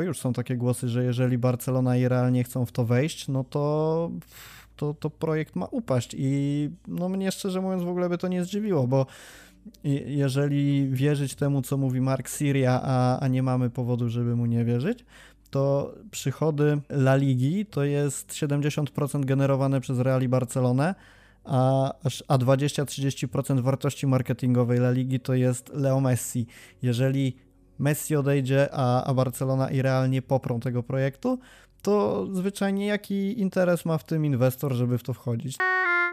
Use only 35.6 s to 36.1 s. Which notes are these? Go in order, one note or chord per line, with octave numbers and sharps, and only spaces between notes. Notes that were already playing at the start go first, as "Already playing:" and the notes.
Already playing: F#4
F4